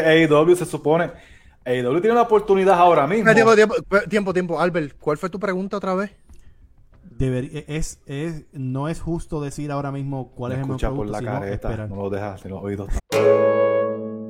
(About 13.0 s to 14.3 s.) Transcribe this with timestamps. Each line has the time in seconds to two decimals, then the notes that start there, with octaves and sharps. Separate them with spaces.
13.12 A2 G#3 A3 B4 C#5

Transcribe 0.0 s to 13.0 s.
AEW se supone AEW tiene una oportunidad ahora mismo. Tiempo, tiempo, tiempo, Albert, ¿cuál fue tu pregunta otra vez? es, es, no es justo decir ahora mismo cuál es el mejor por la careta, no lo dejas en los oídos